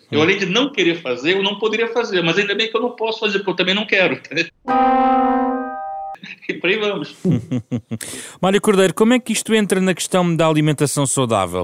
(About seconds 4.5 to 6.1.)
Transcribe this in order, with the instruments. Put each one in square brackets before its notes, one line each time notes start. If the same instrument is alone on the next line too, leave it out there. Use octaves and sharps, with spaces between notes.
[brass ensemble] B3 C4 [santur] D#5 G5 B5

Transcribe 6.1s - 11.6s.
e por aí vamos. Mário Cordeiro, como é que isto entra na questão da alimentação saudável?